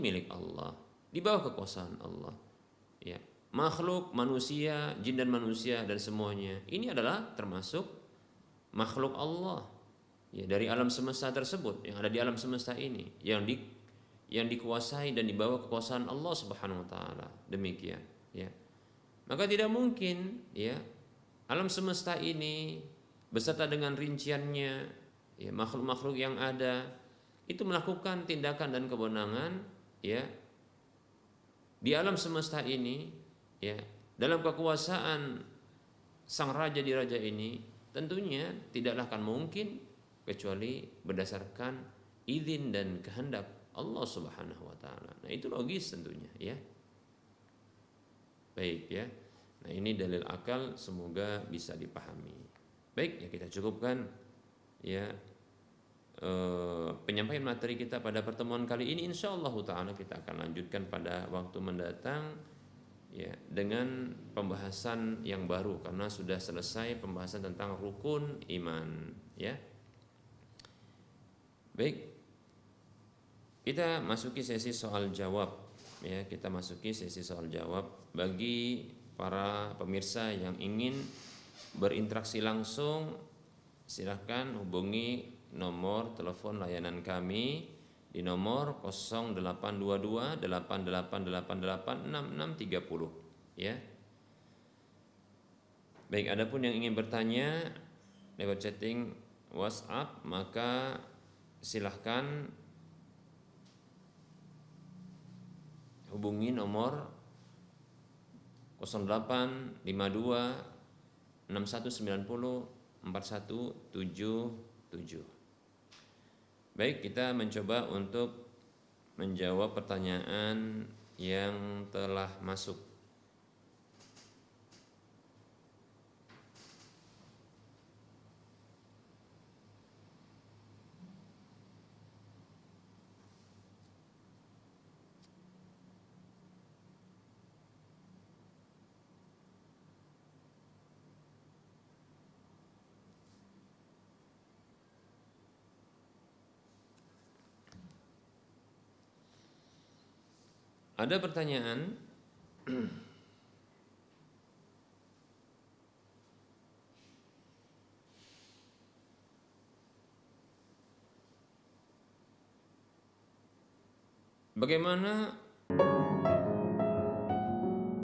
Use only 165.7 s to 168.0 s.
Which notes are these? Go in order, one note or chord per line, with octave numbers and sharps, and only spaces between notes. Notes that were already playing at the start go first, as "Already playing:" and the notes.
Already playing: G#1 F#2 D3
G3 C#5
G#1
F#2
E5
A#1 D#5
G#2
F3
G#3 E5
A#1
G#2
A#1 F#5
A#2
F#3